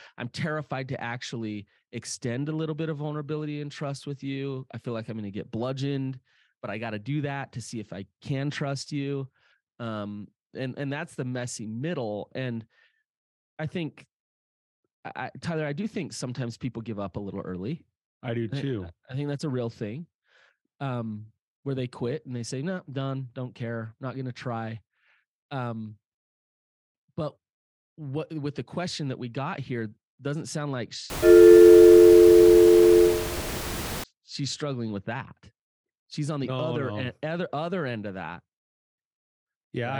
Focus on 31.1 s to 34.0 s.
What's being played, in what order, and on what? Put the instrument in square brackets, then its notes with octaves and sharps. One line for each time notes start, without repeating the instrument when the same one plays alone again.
[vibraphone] F4 A4 D#5